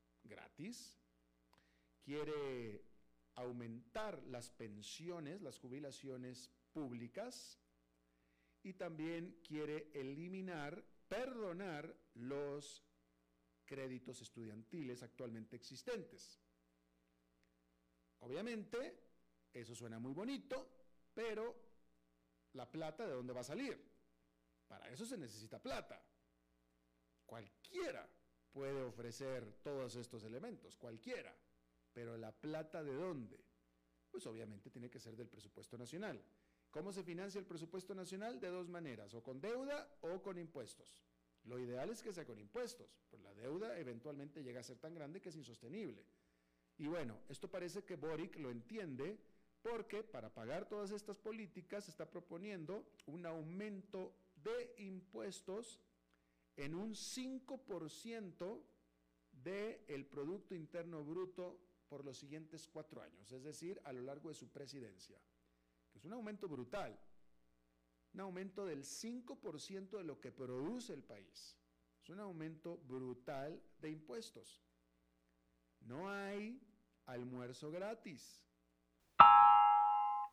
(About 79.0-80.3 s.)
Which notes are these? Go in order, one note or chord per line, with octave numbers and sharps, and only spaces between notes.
G#5 A#5 C6 D6 E6